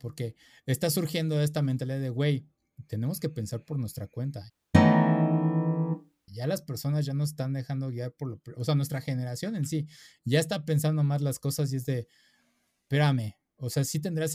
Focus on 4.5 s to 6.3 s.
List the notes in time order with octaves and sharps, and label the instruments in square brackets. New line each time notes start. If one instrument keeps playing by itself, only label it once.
[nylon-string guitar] D#3 E3 A3 B3 C#4 D#4